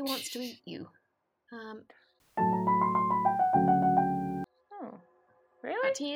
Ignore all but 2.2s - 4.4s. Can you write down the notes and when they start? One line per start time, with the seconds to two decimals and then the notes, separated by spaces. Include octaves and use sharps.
2.37 A2 F#3 A3 A5
2.53 A#5
2.67 B5
2.81 C6
2.95 C6
3.10 B5
3.25 G5
3.39 F#5
3.53 D2 C#3 F#3 A3 G5
3.68 F#5
3.82 F#5
3.97 G5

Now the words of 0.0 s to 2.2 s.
he wants to eat you. Um,